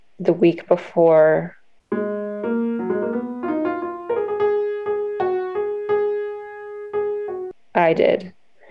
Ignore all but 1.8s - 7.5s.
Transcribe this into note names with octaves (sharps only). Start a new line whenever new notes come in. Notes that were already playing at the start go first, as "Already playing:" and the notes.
G#3
A#3
F#3
G#3
A#3
B3
F4
D#4
F4
F4
A#4
G#4
G#4
G#4
G#4
F#4
G#4
G#4
G#4
F#4